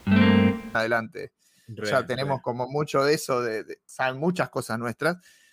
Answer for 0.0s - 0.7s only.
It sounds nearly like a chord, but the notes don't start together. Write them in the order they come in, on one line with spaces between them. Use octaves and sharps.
G2 A3 C4 A#3